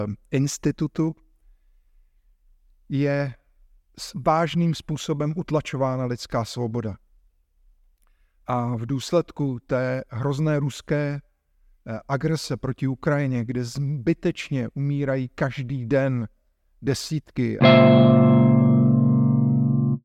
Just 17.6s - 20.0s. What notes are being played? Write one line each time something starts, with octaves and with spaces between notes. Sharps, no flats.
C#2 A#2 C5 E5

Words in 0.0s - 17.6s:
institutu, je vážným způsobem utlačována lidská svoboda. A v důsledku té hrozné ruské eh, agrese proti Ukrajině, kde zbytečně umírají každý den desítky